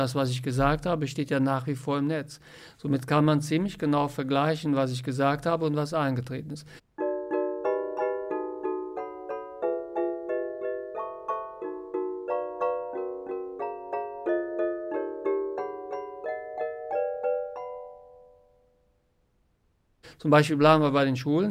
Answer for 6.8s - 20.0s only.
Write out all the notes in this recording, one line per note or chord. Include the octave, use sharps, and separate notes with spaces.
D#4 F#4 A#4 D5
D#4 F#4 A#4 D5
G4 B4 D#5 G#5 B5
G4 B4 D#5 G#5 B5
D#4 F#4 A4
D#4 F#4 A4
A4 C#5 F#5 B5
A4 C#5 F#5 B5
F4 G#4 B4 E5 G#5
F4 G#4 B4 E5 G#5
G4 B4 D#5
G4 B4 D#5
A4 C5 E5 A5 C#6
A4 C5 E5 A5 C#6
D#4 F#4 A#4
D#4 F#4 A#4
B4 D5 F5 A#5 C#6
B4 D5 F5 A#5 C#6
C#4 F#4 A#4
C#4 F#4 A#4
G#4 C#5 F5 A#5
G#4 C#5 F5 A#5
F4 A4 C5 D#5
F4 A4 C5 D#5
D#4 G4 A#4 C#5
D#4 G4 A#4 C#5
G#4 C#5 F#5 B5
G#4 C#5 F#5 B5
A#4 D#5 F#5
A#4 D#5 F#5
B4 D5 G5
B4 D5 G5
F#5 B5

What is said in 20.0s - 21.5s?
Zum Beispiel bleiben wir bei den Schulen.